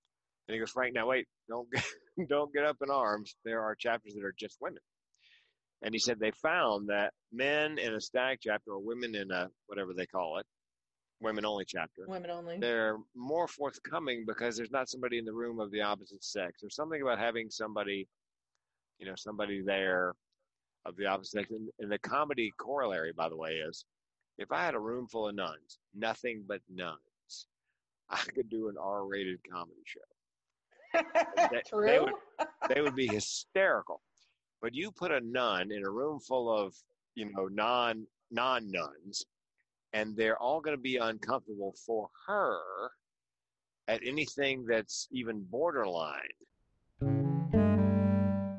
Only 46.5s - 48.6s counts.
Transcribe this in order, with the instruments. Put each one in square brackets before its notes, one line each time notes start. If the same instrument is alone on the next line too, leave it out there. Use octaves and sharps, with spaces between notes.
[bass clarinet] A2 [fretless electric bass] C#3
[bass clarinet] E3
[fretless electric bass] G2 A3 [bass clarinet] G#3
[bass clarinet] G3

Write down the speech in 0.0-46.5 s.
And he goes, Frank, now wait, don't get, don't get up in arms. There are chapters that are just women. And he said they found that men in a stag chapter or women in a whatever they call it, women only chapter, Women only. they're more forthcoming because there's not somebody in the room of the opposite sex. There's something about having somebody, you know, somebody there of the opposite sex. And, and the comedy corollary, by the way, is if I had a room full of nuns, nothing but nuns, I could do an R-rated comedy show. they- True. they would- They would be hysterical. But you put a nun in a room full of, you know, non non nuns, and they're all going to be uncomfortable for her at anything that's even borderline